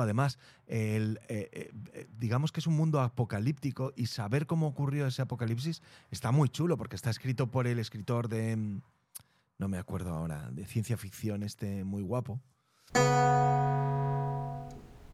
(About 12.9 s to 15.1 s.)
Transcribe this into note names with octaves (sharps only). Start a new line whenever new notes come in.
C#3 B3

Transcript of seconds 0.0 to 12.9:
Además, el, eh, eh, digamos que es un mundo apocalíptico y saber cómo ocurrió ese apocalipsis está muy chulo porque está escrito por el escritor de. Mm, no me acuerdo ahora, de ciencia ficción, este muy guapo.